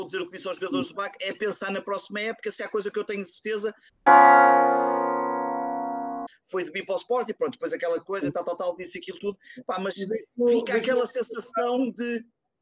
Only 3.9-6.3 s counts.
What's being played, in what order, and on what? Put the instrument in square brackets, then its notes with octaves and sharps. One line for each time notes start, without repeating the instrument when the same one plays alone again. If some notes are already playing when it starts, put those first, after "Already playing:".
[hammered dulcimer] F3 B3 C#4 A#4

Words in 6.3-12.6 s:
foi de vir para o Sport, e pronto, depois aquela coisa, tal, tal, tal, disse aquilo tudo, pá, mas fica aquela sensação de